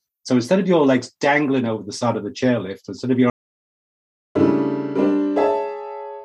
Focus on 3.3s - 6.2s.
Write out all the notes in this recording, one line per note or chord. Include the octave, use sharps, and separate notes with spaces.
C#3 G3 A3 D4 E4
G3 C4 D4
G#4 C#5 E5 A5